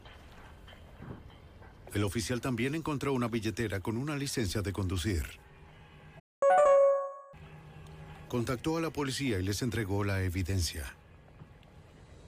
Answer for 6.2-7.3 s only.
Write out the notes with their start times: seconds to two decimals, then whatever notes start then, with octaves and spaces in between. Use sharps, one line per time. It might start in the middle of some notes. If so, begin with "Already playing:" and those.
6.42 C#5
6.50 F#5
6.58 D5
6.65 C#5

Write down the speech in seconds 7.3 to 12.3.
Contactó a la policía y les entregó la evidencia.